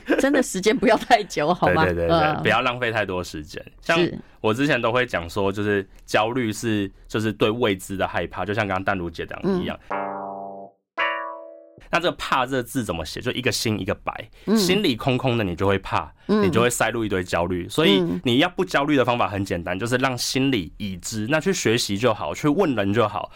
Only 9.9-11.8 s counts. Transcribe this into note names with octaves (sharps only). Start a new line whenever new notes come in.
G2 C#3
E4 B4 C#5 D5 A#5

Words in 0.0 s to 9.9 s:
真的时间不要太久， 好吗？对对对，不要浪费太多时间。像我之前都会讲说，就是焦虑是就是对未知的害怕，就像刚刚淡如姐讲一样。